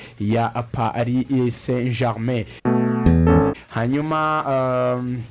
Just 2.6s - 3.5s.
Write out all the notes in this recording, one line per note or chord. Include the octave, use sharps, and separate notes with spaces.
B2 A3
E2
G#1 C#4 A4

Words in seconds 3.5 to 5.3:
hanyuma um,